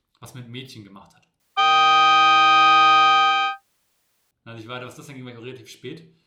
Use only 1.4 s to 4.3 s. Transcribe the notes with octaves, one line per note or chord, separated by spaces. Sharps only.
G5 D#6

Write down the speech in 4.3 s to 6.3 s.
Also ich war, was das dann ging, war ich relativ spät.